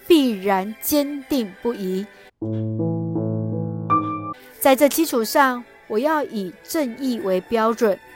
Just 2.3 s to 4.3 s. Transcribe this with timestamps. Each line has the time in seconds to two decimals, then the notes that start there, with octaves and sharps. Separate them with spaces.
2.41 A2
2.79 E3
3.15 A2
3.52 E3
3.90 G#2 D6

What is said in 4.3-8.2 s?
在这基础上，我要以正义为标准，